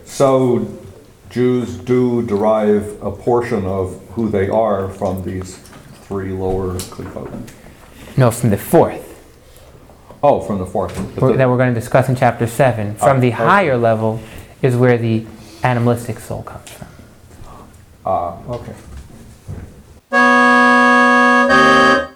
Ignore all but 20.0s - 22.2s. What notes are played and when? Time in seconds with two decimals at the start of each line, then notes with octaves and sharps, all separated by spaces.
20.13 B3 C#5
21.49 D#2 C4 C#5 D#5 G6